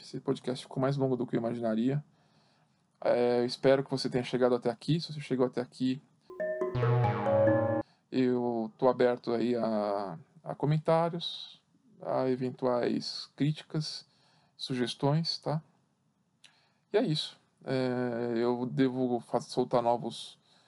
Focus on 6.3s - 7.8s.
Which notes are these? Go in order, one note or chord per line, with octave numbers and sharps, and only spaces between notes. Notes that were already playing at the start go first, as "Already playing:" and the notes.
Already playing: F#4
D#5
F#4
B2
A#4
G#2 G#5
C#5
A#2 D#4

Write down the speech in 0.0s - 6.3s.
Esse podcast ficou mais longo do que eu imaginaria. É, espero que você tenha chegado até aqui. Se você chegou até aqui,